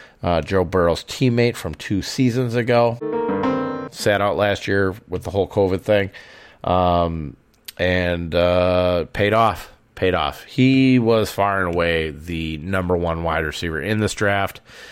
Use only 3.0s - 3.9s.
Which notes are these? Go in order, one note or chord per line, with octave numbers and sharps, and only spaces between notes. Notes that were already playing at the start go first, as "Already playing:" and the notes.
Already playing: D#3 A3
A#3
G2
C4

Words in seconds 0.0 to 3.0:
Uh, Joe Burrow's teammate from two seasons ago.